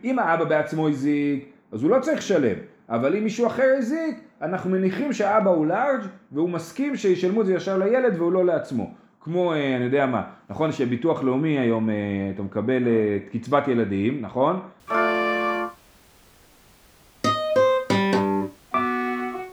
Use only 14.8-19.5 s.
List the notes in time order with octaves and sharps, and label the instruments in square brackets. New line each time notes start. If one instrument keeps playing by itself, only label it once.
[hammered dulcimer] A3 F4 [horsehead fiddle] D5
[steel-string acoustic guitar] D#5
C5
G3
G2
[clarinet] B3 [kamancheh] F#4 [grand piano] E5 [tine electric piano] D6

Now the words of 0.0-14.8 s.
אם האבא בעצמו הזיק, אז הוא לא צריך לשלם. אבל אם מישהו אחר הזיק, אנחנו מניחים שהאבא הוא לארג' והוא מסכים שישלמו את זה ישר לילד והוא לא לעצמו. כמו, אה, אני יודע מה, נכון שביטוח לאומי היום אה, אתה מקבל את אה, קצבת ילדים, נכון?